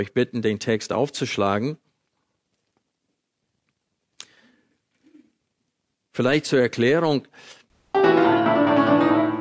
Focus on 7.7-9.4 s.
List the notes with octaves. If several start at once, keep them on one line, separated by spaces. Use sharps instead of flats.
G4
E3 F#4
F4
A2
F4
A2 E4
D4
A2 D4
C#4
E3 D4
D#4
A2
E4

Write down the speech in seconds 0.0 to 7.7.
euch bitten, den Text aufzuschlagen. Vielleicht zur Erklärung.